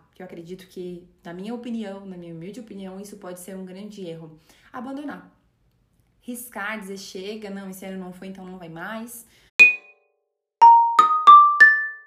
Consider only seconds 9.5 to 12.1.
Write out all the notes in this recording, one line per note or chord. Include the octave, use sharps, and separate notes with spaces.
D#7
A#5
D#6
D6
A6